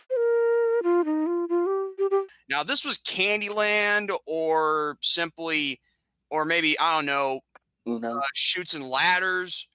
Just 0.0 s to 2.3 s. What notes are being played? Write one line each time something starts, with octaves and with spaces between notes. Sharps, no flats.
C5
A#4
F4
D#4
F4
F4
G4
G4
G4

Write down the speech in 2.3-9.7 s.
Now, this was Candyland or simply, or maybe I don't know, Uno. uh, Chutes and Ladders,